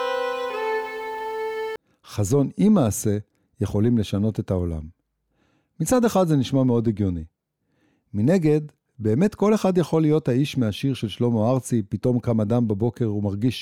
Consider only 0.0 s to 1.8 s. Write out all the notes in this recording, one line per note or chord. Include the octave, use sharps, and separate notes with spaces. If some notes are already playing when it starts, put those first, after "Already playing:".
Already playing: C4 B4
A4
A4
A4